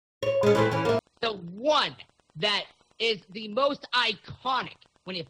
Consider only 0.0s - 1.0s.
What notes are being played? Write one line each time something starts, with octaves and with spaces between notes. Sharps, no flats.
C#5
G#3 C#4
E3 A3 C4
E3 C#4
A#3 E5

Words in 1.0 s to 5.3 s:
The one that is the most iconic. When you